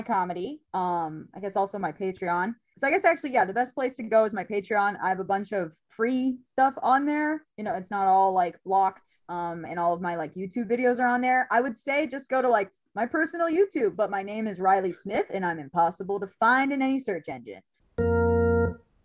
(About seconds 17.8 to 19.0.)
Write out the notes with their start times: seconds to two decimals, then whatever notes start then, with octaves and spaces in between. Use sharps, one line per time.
17.98 F2 A#3 A#4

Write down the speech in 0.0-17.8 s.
comedy. Um, I guess also my Patreon. So I guess actually, yeah, the best place to go is my Patreon. I have a bunch of free stuff on there. You know, it's not all like blocked. Um, and all of my like YouTube videos are on there. I would say just go to like my personal YouTube, but my name is Riley Smith and I'm impossible to find in any search engine.